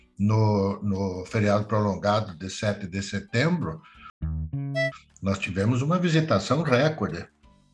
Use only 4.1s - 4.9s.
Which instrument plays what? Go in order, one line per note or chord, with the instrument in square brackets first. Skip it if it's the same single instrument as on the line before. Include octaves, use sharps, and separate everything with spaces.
[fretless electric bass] D#2
C#3
[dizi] E5